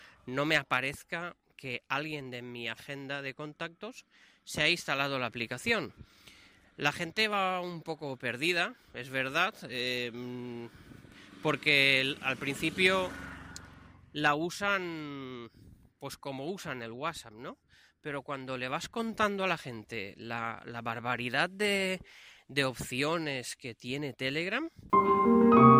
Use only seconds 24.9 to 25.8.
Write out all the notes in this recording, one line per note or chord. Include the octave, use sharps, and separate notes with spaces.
G3 C6
G3
A#3
A#3
D#6
C3 C#6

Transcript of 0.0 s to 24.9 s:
no me aparezca que alguien de mi agenda de contactos se ha instalado la aplicación. La gente va un poco perdida, es verdad, eh, porque al principio la usan pues como usan el WhatsApp, ¿no? Pero cuando le vas contando a la gente la, barbaridad de opciones que tiene Telegram,